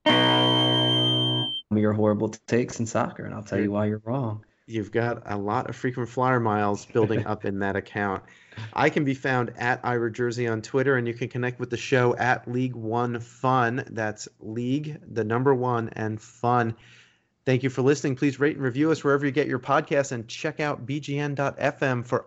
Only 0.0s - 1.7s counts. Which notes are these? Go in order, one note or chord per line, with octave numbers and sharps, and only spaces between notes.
B2 D#4 G7